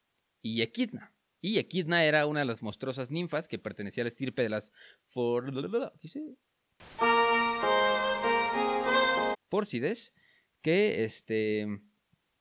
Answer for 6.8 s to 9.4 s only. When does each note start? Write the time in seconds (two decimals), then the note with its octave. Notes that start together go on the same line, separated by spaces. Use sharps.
7.01 A#3 A#4
7.63 G#3 C5
8.23 A#3 A#4
8.55 C4 G#4
8.86 A#3 C5
9.17 G#3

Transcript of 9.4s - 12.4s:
que este